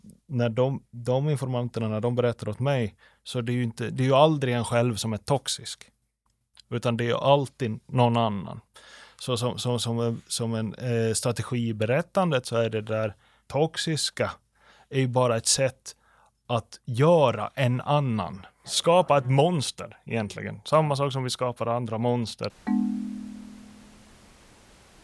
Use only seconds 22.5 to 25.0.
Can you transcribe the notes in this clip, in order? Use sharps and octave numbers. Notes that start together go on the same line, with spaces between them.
G#3 B3 D4